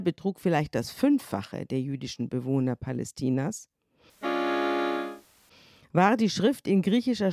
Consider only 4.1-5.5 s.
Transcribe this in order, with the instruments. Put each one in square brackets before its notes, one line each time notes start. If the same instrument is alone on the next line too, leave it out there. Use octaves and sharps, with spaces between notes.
[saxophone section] G#3 C#4 D4 F4 G#4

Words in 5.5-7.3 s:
war die Schrift in griechischer